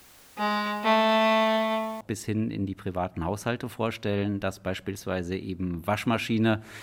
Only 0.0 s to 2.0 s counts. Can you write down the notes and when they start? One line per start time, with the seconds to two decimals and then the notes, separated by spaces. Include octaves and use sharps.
0.38 G#3
0.84 A3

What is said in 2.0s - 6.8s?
bis hin in die privaten Haushalte vorstellen, dass beispielsweise eben Waschmaschine,